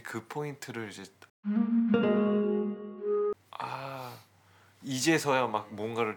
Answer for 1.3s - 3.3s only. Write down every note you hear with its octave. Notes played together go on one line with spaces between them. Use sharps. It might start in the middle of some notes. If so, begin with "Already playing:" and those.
G#3
A#3
A#3
G#3
A#3
G#3 F#4
G#4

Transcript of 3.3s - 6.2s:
아 이제서야 막 뭔가를